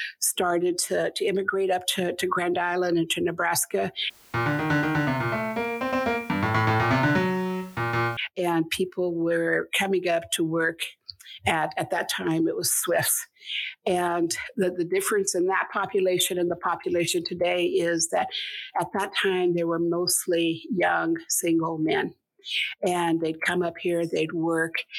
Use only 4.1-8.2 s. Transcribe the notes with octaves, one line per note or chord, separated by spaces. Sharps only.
A#2
D3
D#3
D3
D#3
D3
C3
A#2
A3
A#3
C4
C4
A#3
G2
A2
A2
A2
A#2
C3
D3
F#3
A#2
A#2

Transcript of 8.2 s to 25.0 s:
and people were coming up to work at, at that time, it was Swifts. And the, the difference in that population and the population today is that at that time, they were mostly young single men and they'd come up here, they'd work,